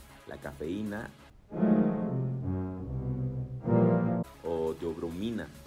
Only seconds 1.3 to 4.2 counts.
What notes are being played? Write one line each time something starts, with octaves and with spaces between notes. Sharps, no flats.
D#3 F3 F#3 G#3 A3
C3
F#2
C2 B2
A#2 E3 F3 G3 A#3